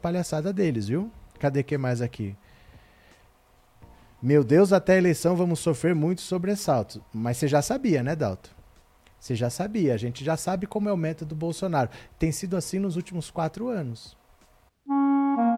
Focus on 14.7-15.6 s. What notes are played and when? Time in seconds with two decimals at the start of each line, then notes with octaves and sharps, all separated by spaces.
14.88 C#4
15.37 A#3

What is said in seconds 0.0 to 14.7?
palhaçada deles, viu? Cadê que mais aqui? Meu Deus, até a eleição vamos sofrer muitos sobressaltos. Mas você já sabia, né, Dalton? Você já sabia. A gente já sabe como é o método do Bolsonaro. Tem sido assim nos últimos quatro anos.